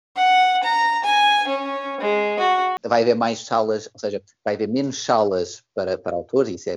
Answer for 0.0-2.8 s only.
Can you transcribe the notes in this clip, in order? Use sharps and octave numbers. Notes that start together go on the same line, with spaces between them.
F#5
A#5
G#5
C#4
G#3
F#4